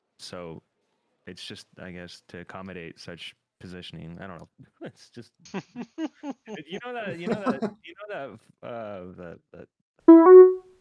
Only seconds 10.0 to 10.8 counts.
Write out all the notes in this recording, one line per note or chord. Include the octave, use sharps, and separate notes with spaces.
E4
F#4